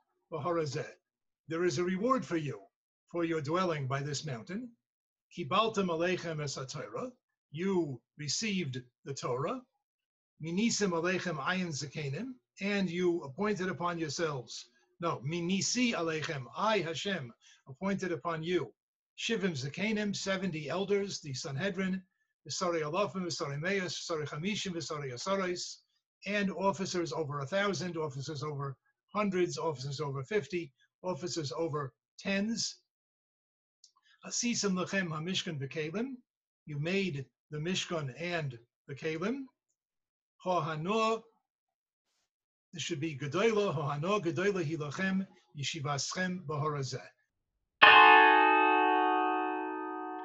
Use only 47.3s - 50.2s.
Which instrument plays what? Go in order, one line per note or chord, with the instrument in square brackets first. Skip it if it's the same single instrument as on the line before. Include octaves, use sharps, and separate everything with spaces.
[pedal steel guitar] D#4 F#4 A4 G#5 C6